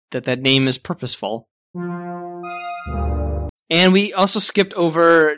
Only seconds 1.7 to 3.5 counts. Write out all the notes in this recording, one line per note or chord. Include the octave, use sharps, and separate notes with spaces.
F3
F5 D#6 D#7
D2 G2 A#2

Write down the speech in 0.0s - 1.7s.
that that name is purposeful.